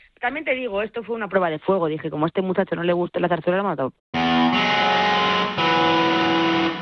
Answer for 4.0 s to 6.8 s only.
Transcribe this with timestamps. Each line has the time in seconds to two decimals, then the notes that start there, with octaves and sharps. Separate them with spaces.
4.14 E2
4.53 F#3 G#3
5.58 E3 F#3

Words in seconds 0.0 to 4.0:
También te digo, esto fue una prueba de fuego. Dije, como a este muchacho no le gusta la zarzuela, lo mato.